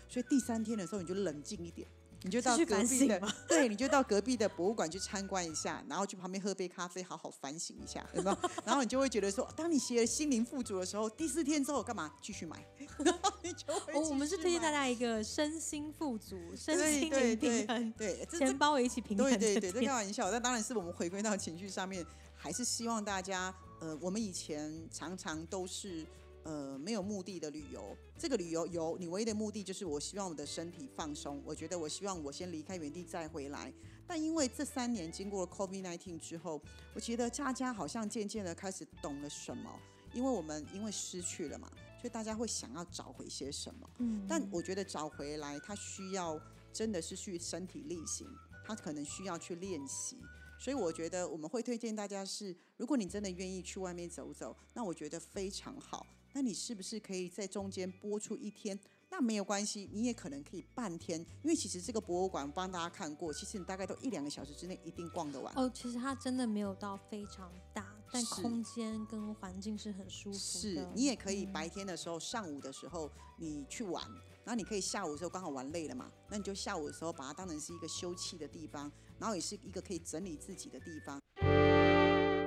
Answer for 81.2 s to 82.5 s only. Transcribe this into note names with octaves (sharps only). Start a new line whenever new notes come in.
F#1 F3 D4 G4 A4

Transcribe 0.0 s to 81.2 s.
所以第三天的时候，你就冷静一点。你就到隔壁的， 对，你就到隔壁的博物馆去参观一下，然后去旁边喝杯咖啡，好好反省一下，有没有？然后你就会觉得说， 当你写了心灵富足的时候，第四天之后干嘛？继续买，然 后你就会哦，我们是推荐大家一个身心富足、身对心灵对对平衡、对，这这钱包也一起平衡对对对，这开玩笑，但当然是我们回归到情绪上面，还是希望大家，呃，我们以前常常都是。呃，没有目的的旅游，这个旅游有你唯一的目的就是我希望我的身体放松。我觉得我希望我先离开原地再回来。但因为这三年经过了 COVID-19 之后，我觉得大家好像渐渐的开始懂了什么，因为我们因为失去了嘛，所以大家会想要找回些什么。嗯，但我觉得找回来，它需要真的是去身体力行，它可能需要去练习。所以我觉得我们会推荐大家是，如果你真的愿意去外面走走，那我觉得非常好。那你是不是可以在中间播出一天？那没有关系，你也可能可以半天，因为其实这个博物馆帮大家看过，其实你大概都一两个小时之内一定逛得完。哦，其实它真的没有到非常大，但空间跟环境是很舒服是。你也可以嗯白天的时候、上午的时候你去玩，然后你可以下午的时候刚好玩累了嘛，那你就下午的时候把它当成是一个休憩的地方，然后也是一个可以整理自己的地方。